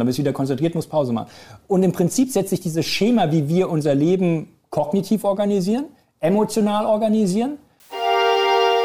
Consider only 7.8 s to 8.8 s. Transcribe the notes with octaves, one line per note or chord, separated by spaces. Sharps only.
G4 A#4 F5